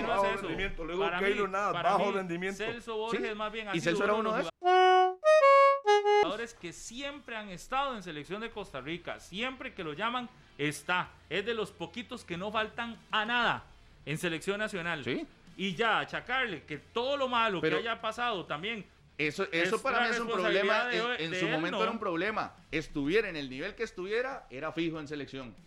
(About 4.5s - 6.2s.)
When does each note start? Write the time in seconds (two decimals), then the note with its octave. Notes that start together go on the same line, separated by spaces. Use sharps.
4.64 F#4
5.25 D#5
5.41 C#5
5.87 G#4
6.02 G#4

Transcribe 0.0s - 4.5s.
no bajo es eso. rendimiento. Luego Para Keylor mí- nada, para bajo mí, rendimiento. Celso Borges Sí. más bien ha Y sido Celso era uno de uno los de esos.